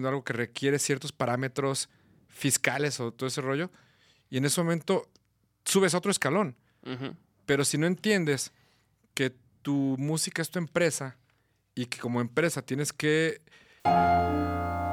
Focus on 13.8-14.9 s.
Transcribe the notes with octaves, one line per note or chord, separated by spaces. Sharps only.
F2 F5 G#5
D4